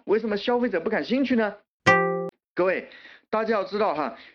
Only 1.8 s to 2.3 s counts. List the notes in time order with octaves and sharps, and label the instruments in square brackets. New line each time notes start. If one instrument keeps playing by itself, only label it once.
[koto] F3 G4